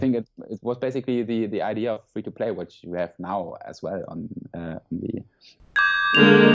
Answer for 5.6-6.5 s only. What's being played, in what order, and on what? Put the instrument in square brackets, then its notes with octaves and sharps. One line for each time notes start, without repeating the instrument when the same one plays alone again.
[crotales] D6 G6 G#6
[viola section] D3 G#3 A#3 [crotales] F7